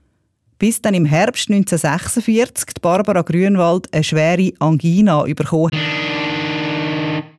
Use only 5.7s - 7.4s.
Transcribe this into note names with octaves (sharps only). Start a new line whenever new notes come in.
D#3 D4